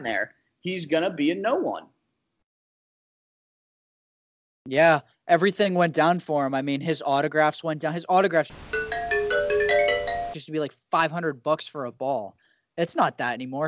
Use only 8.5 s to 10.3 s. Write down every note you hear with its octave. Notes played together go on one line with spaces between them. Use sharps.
A4 F#6
F5 G#6
G#4 A6
B4 D5 F#6
G#4 G#6
A6
D5 F5 B6
C#7
B4 B6
F5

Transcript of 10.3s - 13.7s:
used to be like 500 bucks for a ball. It's not that anymore.